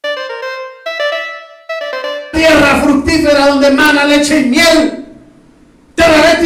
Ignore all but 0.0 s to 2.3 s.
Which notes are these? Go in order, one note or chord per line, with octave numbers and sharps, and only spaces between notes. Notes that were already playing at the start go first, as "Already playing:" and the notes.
D5
C5
A#4
C5
E5
D5
E5
E5
D5
C5
D5